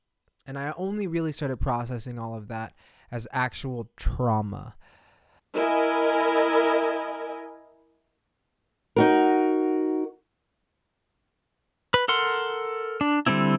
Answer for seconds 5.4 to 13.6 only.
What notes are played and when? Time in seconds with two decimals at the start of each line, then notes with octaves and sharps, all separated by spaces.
5.55 E4 A#4 D#5 G#5
8.96 D#4 F#4 A#4
11.94 B4
12.08 A4 A#4 F#5 C6
13.01 D4
13.26 D3 G3 A#3 C4 E4